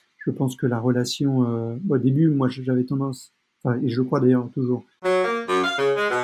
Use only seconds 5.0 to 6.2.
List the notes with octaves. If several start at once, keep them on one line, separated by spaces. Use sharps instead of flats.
F#3
A#3
F#2
F5
C#3
G#3
B2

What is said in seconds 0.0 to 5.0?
je pense que la relation, euh, au début, moi j'avais tendance, et je crois d'ailleurs toujours,